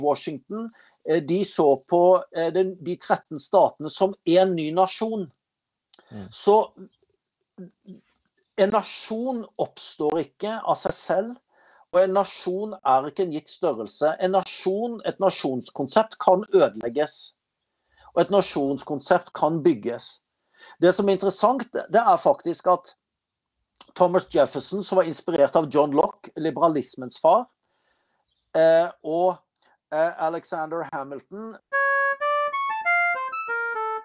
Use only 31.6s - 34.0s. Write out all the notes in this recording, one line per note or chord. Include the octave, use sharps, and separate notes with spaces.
C#5
D5
C#6
A5
F5
C5
E6
A#4
A4